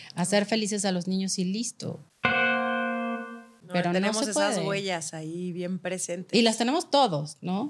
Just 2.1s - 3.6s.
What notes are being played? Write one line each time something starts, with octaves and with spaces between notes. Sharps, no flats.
A#3 C5 F#5